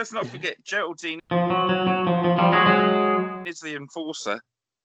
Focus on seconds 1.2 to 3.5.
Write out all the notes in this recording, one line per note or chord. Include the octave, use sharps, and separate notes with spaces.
F3
F#3
F#3
F#3
F3
F3
F3 G3
F#3 G#3
F#3 G#3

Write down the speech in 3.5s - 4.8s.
is the enforcer.